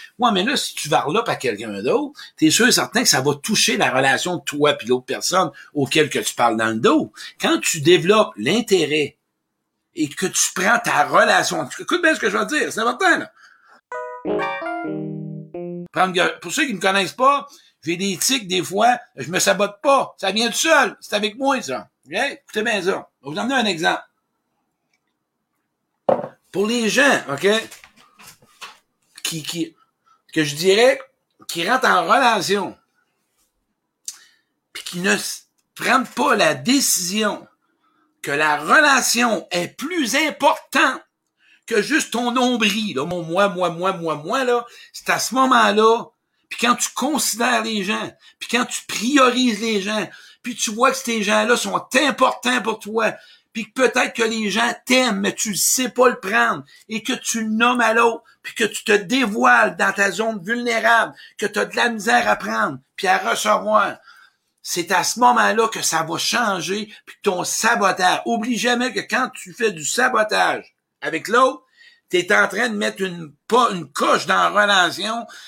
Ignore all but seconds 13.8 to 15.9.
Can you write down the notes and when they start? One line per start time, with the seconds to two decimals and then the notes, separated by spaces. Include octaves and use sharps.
13.92 B4 D#5
14.25 D#3 F#3 G#3
14.39 C#5 G5 A5 A#5 D6
14.62 E4 F5
14.84 D#3 G3
15.54 F3